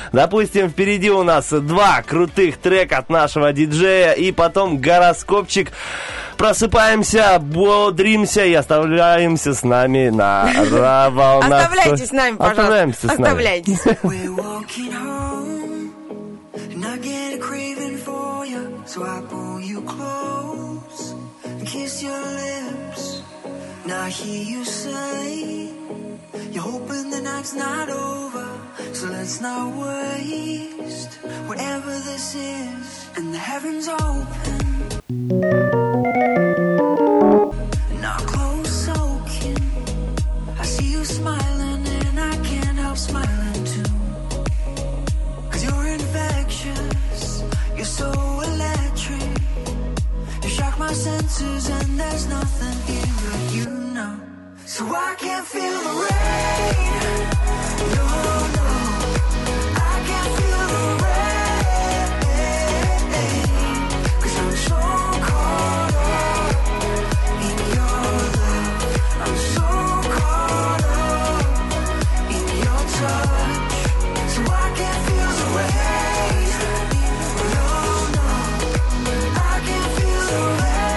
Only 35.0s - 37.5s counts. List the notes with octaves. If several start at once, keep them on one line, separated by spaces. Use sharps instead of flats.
B2
F#3
D#5
B2 D5
B2 A#4
B3
F5
B3 F#5
D#5
F5
F3 D5
F3
D4 B4
D4 A#4
G#4
G#3 F#4
G#4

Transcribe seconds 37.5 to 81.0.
and our clothes soaking. I see you smiling, and I can't help smiling too. Cause you're infectious, you're so electric. You shock my senses, and there's nothing here you know. So I can't feel the rain.